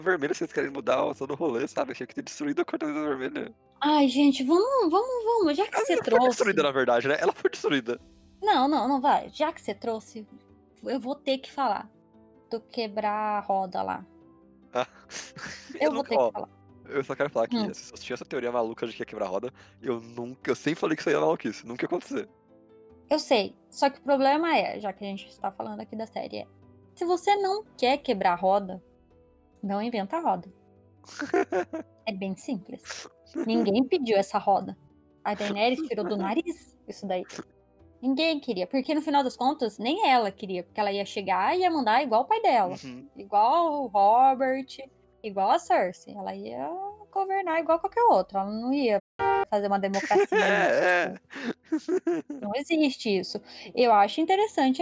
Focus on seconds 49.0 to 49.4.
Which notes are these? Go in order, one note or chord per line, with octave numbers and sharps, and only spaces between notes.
G4 A#4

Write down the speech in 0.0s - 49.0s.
Vermelha se eles querem mudar o todo o rolê, sabe? Achei que ter destruído a Fortaleza Vermelha. Ai, gente, vamos, vamos, vamos. Já que Ela você não foi trouxe. destruída, na verdade, né? Ela foi destruída. Não, não, não vai. Já que você trouxe, eu vou ter que falar. Do quebrar a roda lá. Ah. Eu, vou nunca- ter ó, que falar. Eu só quero falar que Hum. pessoas tinham essa teoria maluca de que ia quebrar a roda. Eu nunca, eu sempre falei que isso aí era maluquice. Nunca ia acontecer. Eu sei. Só que o problema é, já que a gente está falando aqui da série, é. Se você não quer quebrar a roda, não inventa a roda. É bem simples. Ninguém pediu essa roda. A Daenerys tirou do nariz isso daí. Ninguém queria, porque no final das contas, nem ela queria, porque ela ia chegar e ia mandar igual o pai dela. Uhum. Igual o Robert, igual a Cersei. Ela ia governar igual qualquer outro. Ela não ia